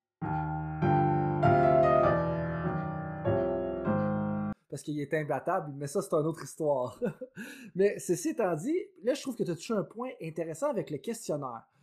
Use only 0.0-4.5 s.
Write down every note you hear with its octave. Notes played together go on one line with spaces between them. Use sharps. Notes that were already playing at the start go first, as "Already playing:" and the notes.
D#2 D#3
G2 D3 F3 G5
D2 C3 F3 F5
E5
D#5
E2 B2 D5
F#2 D#3
C2 C3 F3 C#5
G#2 D#3 C5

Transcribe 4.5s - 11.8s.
parce qu'il est imbattable, mais ça, c'est une autre histoire. mais ceci étant dit, là, je trouve que tu as touché un point intéressant avec le questionnaire.